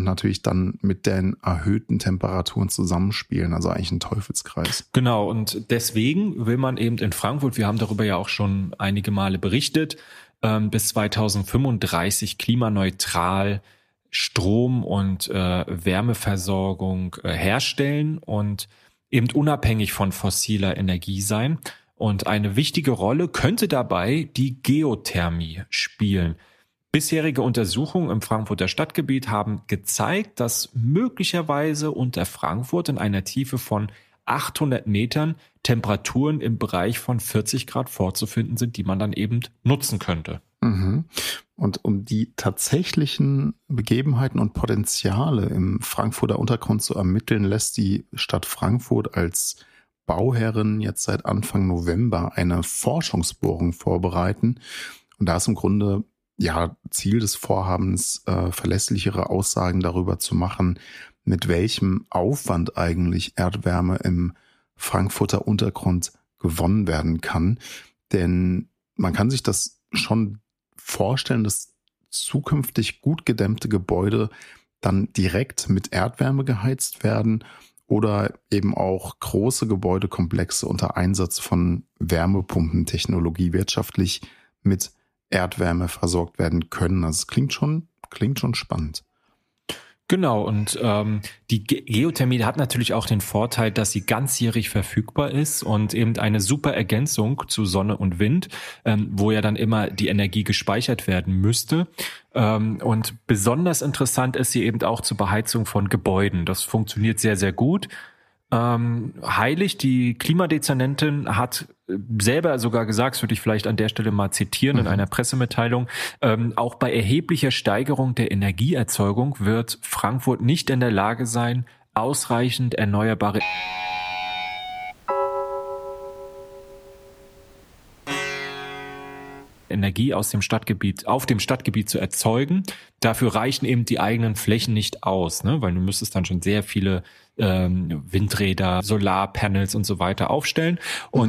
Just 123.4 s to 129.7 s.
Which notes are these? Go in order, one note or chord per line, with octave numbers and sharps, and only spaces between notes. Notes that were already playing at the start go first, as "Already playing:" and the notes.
F#5 G#5
G4 C#5 G#5 B5 E6
C#3 F#3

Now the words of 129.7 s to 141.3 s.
Energie aus dem Stadtgebiet, auf dem Stadtgebiet zu erzeugen. Dafür reichen eben die eigenen Flächen nicht aus, ne? weil du müsstest dann schon sehr viele ähm, Windräder, Solarpanels und so weiter aufstellen. Und